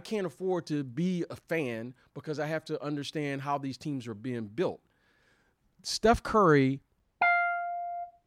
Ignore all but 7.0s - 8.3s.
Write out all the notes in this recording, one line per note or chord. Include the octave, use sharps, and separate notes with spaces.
F5